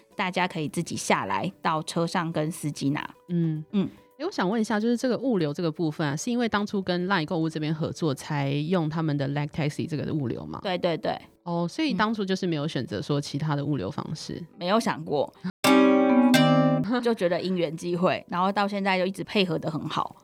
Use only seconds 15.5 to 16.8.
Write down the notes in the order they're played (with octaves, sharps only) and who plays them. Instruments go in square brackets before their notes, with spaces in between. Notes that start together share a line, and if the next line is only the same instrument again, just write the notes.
[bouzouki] G3 C#4 [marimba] C4 D#4 G4
[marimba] B3
[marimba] D#3 [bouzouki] C4 D5